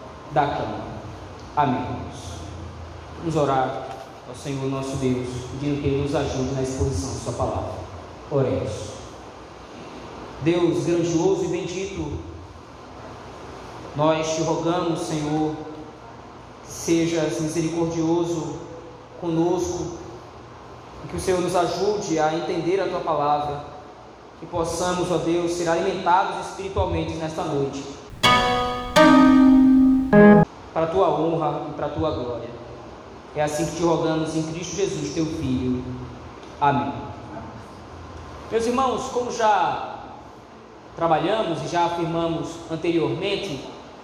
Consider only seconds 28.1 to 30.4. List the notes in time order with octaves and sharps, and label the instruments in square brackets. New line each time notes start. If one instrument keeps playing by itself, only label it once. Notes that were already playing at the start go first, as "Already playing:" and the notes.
[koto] B3 C#5 E5
[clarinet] C4 [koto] D4 D#4
[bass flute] E3 [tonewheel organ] G#3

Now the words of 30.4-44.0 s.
para a tua honra e para a tua glória. É assim que te rogamos em Cristo Jesus, teu Filho. Amém. Meus irmãos, como já trabalhamos e já afirmamos anteriormente,